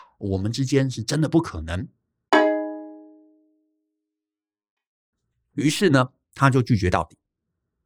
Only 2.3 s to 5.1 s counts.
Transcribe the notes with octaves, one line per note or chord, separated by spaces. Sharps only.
D#4 G#4 B5